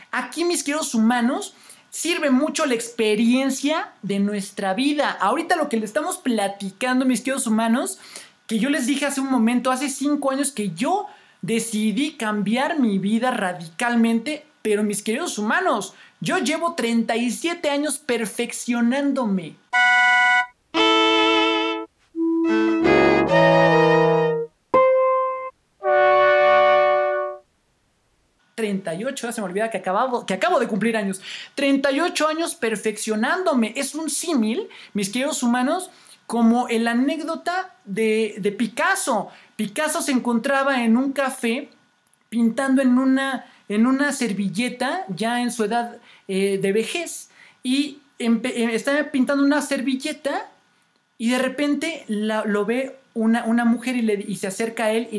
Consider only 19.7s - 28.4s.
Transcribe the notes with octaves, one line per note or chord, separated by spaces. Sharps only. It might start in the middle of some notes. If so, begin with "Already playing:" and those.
F#5 B5
E4 A4
E4
A3 E5
C#2 A#3 F#4 G#4
E3 C#5 D#5 A#5
A#4
C5
F#4 D5